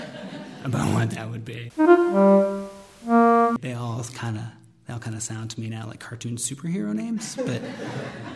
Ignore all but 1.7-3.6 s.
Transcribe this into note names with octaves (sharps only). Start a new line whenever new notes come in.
D#4
F4
G3
A#3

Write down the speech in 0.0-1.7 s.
about what that would be.